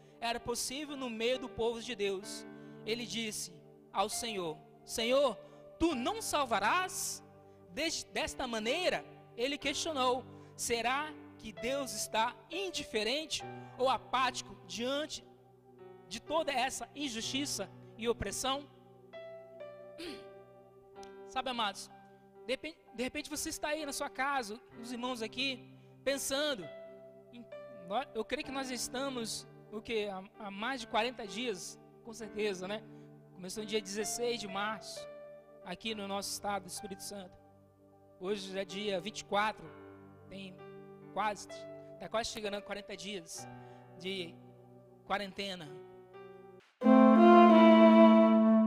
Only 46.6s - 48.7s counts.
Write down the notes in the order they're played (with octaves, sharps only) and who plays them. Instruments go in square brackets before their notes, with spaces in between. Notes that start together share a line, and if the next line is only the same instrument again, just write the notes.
[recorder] A3 [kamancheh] C4
[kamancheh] F4
E4